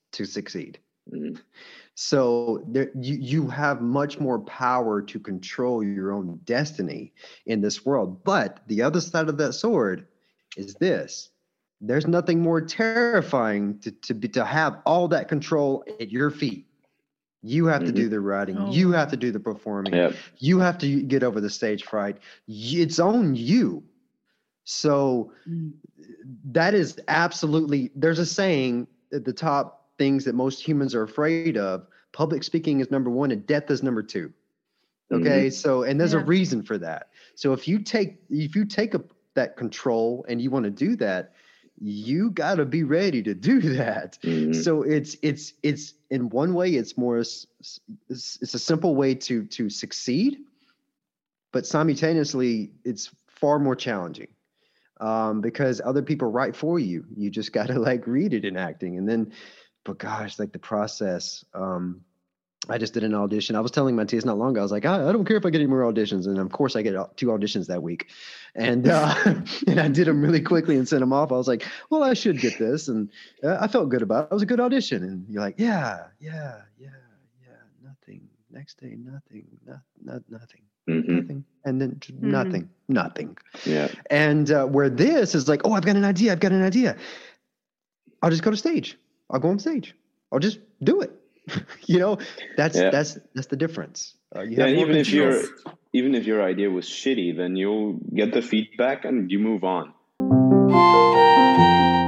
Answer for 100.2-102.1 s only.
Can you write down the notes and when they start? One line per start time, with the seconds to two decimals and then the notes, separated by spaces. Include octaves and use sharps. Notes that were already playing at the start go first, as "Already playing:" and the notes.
Already playing: G3 C4
100.31 C3
100.51 G3
100.73 F4 A5 C6
100.94 A#4
101.15 A#4 G5 A#5
101.37 C4
101.57 F2 G5 A#5
101.79 C4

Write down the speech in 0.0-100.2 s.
to succeed. Mm-hmm. So there, you you have much more power to control your own destiny in this world. But the other side of that sword is this: there's nothing more terrifying to to be to have all that control at your feet. You have mm-hmm. to do mm-hmm. the writing. Oh. You have to do the performing. Yep. You have to get over the stage fright. It's on you. So that is absolutely, there's a saying at the top things that most humans are afraid of public speaking is number one and death is number two. Okay. Mm-hmm. So, and there's yeah. a reason for that. So if you take, if you take a, that control and you want to do that, you got to be ready to do that. Mm-hmm. So it's, it's, it's in one way, it's more, it's, it's a simple way to, to succeed, but simultaneously it's far more challenging um, because other people write for you. You just got to like read it in acting. And then, but gosh, like the process. Um, I just did an audition. I was telling Matthias not long ago, I was like, I, I, don't care if I get any more auditions. And of course, I get two auditions that week. And uh, and I did them really quickly and sent them off. I was like, well, I should get this. And uh, I felt good about it. It was a good audition. And you're like, yeah, yeah, yeah, yeah, nothing. Next day, nothing, not, not nothing. Mm-hmm. Nothing, and then mm-hmm. nothing, nothing. Yeah. And uh, where this is like, oh, I've got an idea. I've got an idea. I'll just go to stage. I'll go on stage. I'll just do it. you know, that's yeah. that's that's the difference. Uh, yeah, even if your even if your idea was shitty, then you'll get the feedback and you move on.